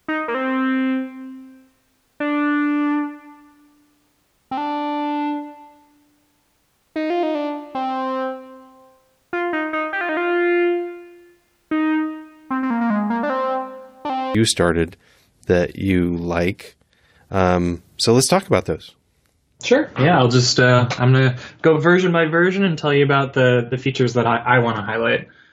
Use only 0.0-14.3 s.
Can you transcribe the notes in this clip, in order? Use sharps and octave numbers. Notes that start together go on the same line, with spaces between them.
D#4
A#3
C4
D4
C4
D4
D#4
F4
D#4
D4
C4
F4
D#4
D#4
G4
F4
D#4
F4
D#4
C4
C4
A#3
A#3
G#3
A#3
D4
C4
D4
C4